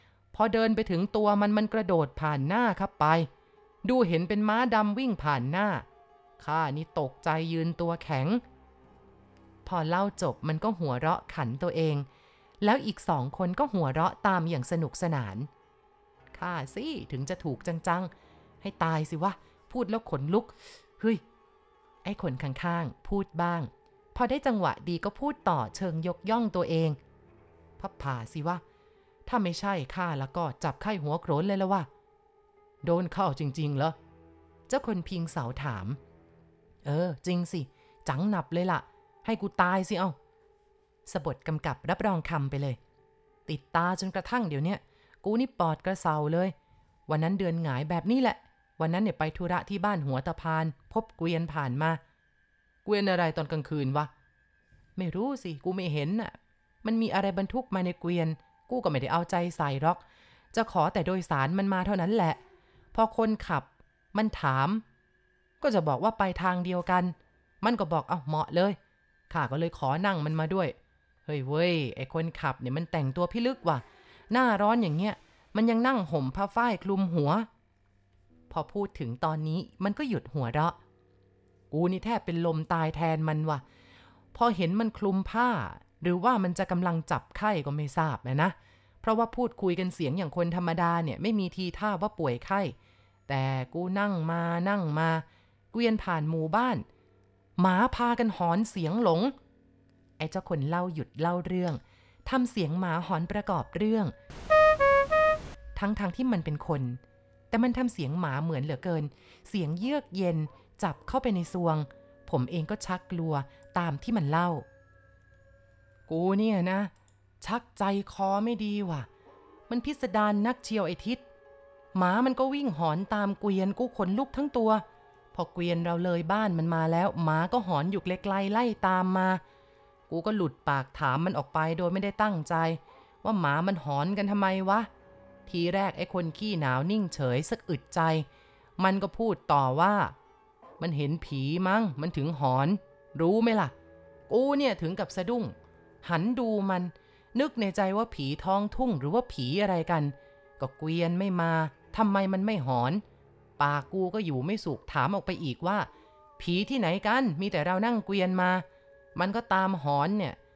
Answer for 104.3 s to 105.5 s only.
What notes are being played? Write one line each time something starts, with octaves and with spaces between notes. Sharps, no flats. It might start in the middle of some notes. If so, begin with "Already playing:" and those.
D#5
C#5
D#5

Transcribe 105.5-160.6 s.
ทั้งๆทที่มันเป็นคนแต่มันทำเสียงหมาเหมือนเหลือเกินเสียงเยือกเย็นจับเข้าไปในซวงผมเองก็ชักกลัวตามที่มันเล่ากูเนี่ยนะชักใจคอไม่ดีว่ะมันพิสดารนนักเชียวไอทิศหมามันก็วิ่งหอนตามเกวียนกูขนลุกทั้งตัวพอเกวียนเราเลยบ้านมันมาแล้ว หมาก็หอนอยู่ไกลๆไล่ตามมากูก็หลุดปากถามมันออกไปโดยไม่ได้ตั้งใจว่าหมามันหอนกันทำไมวะทีแรกไอ้คนขี้หนาวนิ่งเฉยสักอึดใจมันก็พูดต่อว่ามันเห็นผีมั้งมันถึงหอนรู้ไหมล่ะกูเนี่ยถึงกับสะดุ้งหันดูมันนึกในใจว่าผีท้องทุ่งหรือว่าผีอะไรกันก็เกวียนไม่มาทำไมมันไม่หอนปากกูก็อยู่ไม่สุขถามออกไปอีกว่าผีที่ไหนกันมีแต่เรานั่งเกวียนมามันก็ตามหอนเนี่ย